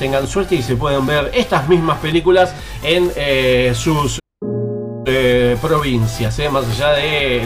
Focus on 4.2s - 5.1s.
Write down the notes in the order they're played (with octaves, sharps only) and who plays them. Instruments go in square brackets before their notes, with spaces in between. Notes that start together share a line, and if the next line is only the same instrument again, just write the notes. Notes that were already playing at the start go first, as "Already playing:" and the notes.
[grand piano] A#2 G#3 G#4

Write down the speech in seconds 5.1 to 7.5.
eh, provincias, más allá de